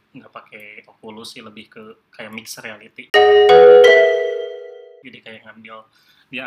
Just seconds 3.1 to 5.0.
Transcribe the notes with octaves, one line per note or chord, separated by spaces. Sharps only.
G#4 D#5 F#5 A#6
G#4 B4 F#5
A#4 E5 B6